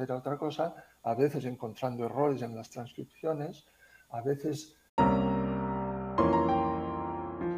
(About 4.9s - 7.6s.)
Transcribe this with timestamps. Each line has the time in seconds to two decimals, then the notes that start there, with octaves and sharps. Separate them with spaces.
4.98 C2 C3 G3 A#3 C#4 A#5
6.18 F2 E3 A#3 C#4 C6
6.33 A#5
6.49 G5
7.41 F3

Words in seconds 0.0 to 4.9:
era otra cosa, a veces encontrando errores en las transcripciones, a veces